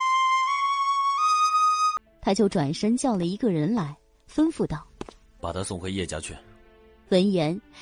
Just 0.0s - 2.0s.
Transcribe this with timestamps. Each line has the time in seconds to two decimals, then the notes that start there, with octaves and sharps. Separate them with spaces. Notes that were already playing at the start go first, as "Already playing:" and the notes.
Already playing: C6
0.47 C#6
1.18 D#6
1.53 D#6